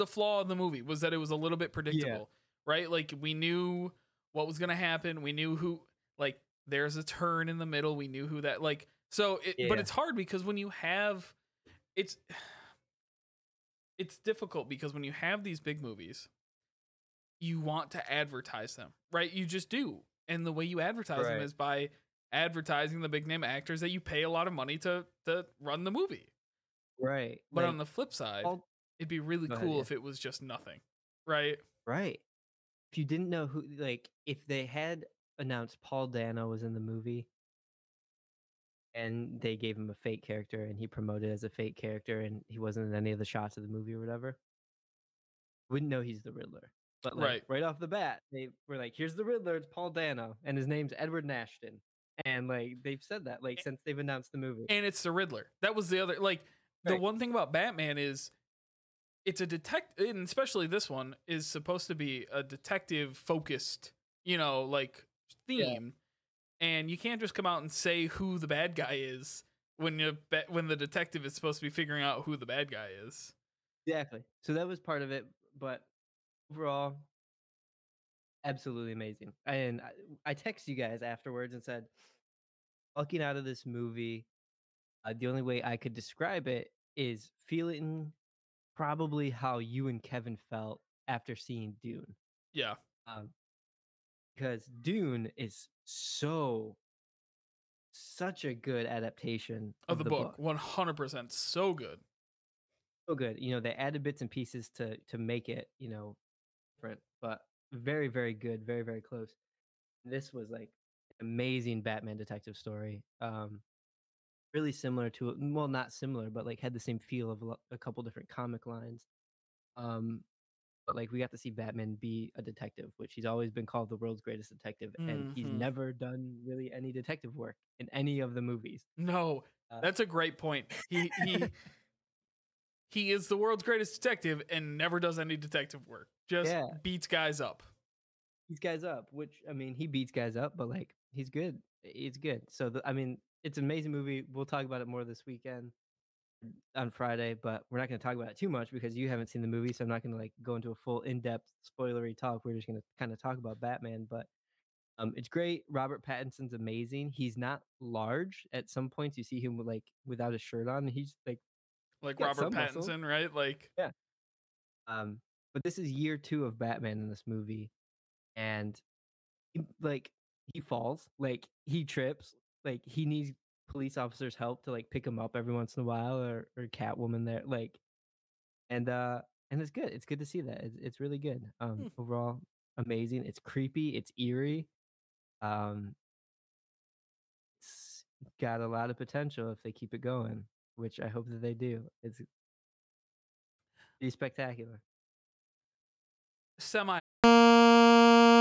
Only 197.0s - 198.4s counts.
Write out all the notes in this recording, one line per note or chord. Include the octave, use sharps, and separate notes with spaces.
A#3